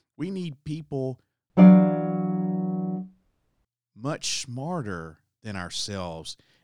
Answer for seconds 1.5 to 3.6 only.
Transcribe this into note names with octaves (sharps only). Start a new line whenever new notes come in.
E3 F#3 D4 D5 F5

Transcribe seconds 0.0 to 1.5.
we need people